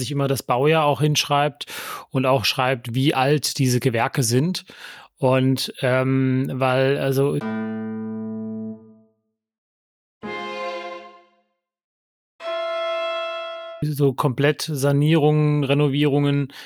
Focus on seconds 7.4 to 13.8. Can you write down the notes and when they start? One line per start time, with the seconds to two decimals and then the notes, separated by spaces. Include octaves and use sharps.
7.41 A2
10.23 G#3 F4 C5
12.40 F4 E5